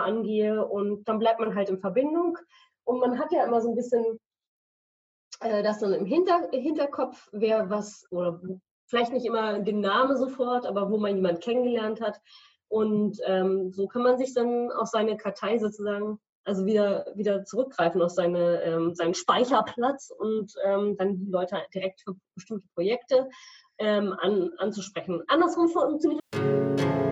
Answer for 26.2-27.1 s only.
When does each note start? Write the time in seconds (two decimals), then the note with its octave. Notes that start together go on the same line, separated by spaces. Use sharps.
26.33 A2 C#3 F#3
26.78 E2 A2 F3 E4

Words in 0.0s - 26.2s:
angehe und dann bleibt man halt in Verbindung und man hat ja immer so ein bisschen äh, das dann im Hinter Hinterkopf, wer was oder vielleicht nicht immer den Namen sofort, aber wo man jemanden kennengelernt hat. Und ähm, so kann man sich dann auf seine Kartei sozusagen, also wieder, wieder zurückgreifen auf seine, ähm, seinen Speicherplatz und ähm, dann die Leute direkt für bestimmte Projekte ähm, an, anzusprechen. Andersrum funktioniert